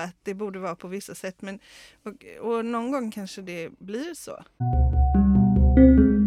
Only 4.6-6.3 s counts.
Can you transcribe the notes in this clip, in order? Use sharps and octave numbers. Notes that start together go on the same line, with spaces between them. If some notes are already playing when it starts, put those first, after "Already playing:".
Already playing: B2 F#5
C#2
C#2
G3
B2
C#2
C4
G#3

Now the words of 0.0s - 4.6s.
att det borde vara på vissa sätt. Men, och, och någon gång kanske det blir så